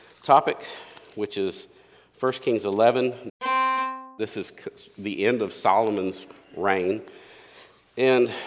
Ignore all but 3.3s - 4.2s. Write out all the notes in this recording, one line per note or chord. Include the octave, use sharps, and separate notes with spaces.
C4